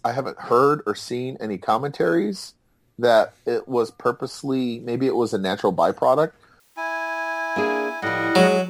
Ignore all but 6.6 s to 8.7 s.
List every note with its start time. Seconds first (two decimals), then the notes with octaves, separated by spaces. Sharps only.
6.77 E4 G#5
7.56 A#3 D4 G#4
8.02 A2 F3 G3 D#5 F#5
8.35 F#3 G#3 G#4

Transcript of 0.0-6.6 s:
I haven't heard or seen any commentaries that it was purposely. Maybe it was a natural byproduct,